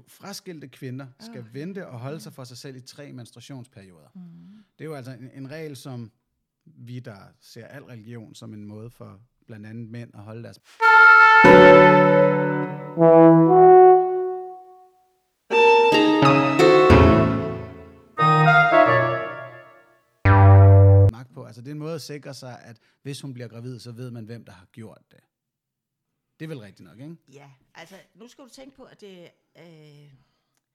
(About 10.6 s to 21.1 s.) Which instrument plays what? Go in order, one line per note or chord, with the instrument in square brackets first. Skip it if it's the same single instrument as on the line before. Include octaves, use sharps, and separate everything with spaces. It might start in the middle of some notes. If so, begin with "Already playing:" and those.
[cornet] A4 [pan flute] F6
[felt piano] D3 F#3 B4 [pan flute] C#5
[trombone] E3
F#4
[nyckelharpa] A#4 A5
[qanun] D#4 A#5 [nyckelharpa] G#4
[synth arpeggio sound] C#3 D#6 [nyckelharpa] E5
[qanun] F#4 A4 C5
[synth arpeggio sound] E2 A2 C#3 [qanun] A3
[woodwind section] A#2 D#3 D#4 D#6
F5
D#4 F4 C#5 E5
F#2 B2 C#5 D5
[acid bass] G2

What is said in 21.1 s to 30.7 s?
magt på. Altså det er en måde at sikre sig, at hvis hun bliver gravid, så ved man, hvem der har gjort det. Det er vel rigtigt nok, ikke? Ja, altså nu skal du tænke på, at det, øh,